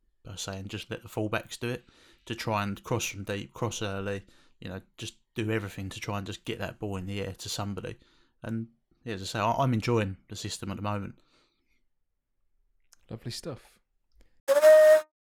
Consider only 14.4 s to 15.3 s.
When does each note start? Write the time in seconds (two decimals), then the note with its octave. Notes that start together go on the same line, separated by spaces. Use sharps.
14.48 C#5
14.55 D5
14.61 D#5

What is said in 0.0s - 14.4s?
per se, and just let the fullbacks do it to try and cross from deep, cross early. You know, just do everything to try and just get that ball in the air to somebody. And yeah, as I say, I- I'm enjoying the system at the moment. Lovely stuff.